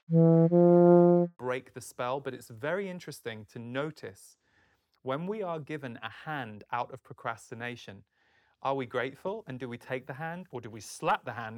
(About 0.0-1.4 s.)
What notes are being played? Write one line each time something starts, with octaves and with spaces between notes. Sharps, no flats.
E3
F3